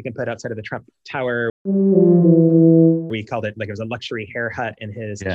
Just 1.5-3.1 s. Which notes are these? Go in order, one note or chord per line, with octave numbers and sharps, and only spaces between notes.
G3
F3
E3
E3